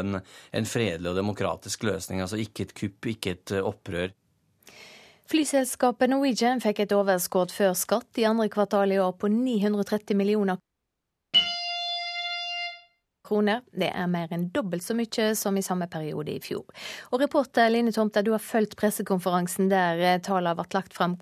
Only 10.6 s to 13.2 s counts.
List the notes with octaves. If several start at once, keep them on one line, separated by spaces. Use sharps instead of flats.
F5 F#7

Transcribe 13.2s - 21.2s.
kroner. Det er mer enn dobbelt så mye som i samme periode i fjor. Og reporter Line Tomter, du har fulgt pressekonferansen der eh, tallene ble lagt fram.